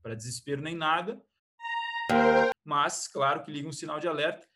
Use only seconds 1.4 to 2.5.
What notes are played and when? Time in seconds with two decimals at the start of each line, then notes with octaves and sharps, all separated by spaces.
1.58 A#5
2.09 D#2 A#4 C5 G5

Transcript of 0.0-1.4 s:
desespero nem nada.